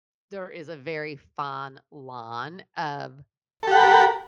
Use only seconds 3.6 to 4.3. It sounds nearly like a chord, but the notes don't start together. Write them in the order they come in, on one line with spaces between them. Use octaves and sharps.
A4 G4 F#5 B5 A#4